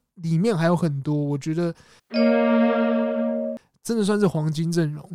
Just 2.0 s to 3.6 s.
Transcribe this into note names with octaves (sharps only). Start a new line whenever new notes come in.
A#3 C#5 D#5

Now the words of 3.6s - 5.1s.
真的算是黄金阵容。